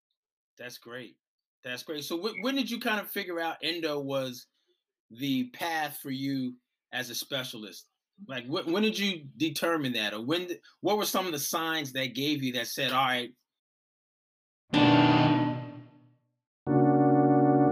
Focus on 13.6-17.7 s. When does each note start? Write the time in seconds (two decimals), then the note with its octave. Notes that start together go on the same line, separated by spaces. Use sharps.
14.74 B2 D#3 B3 D4
16.67 C#3 A#3 D4 F#4